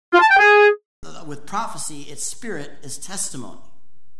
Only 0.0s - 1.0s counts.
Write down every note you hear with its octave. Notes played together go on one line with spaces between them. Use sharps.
F4
A5
G5
G#4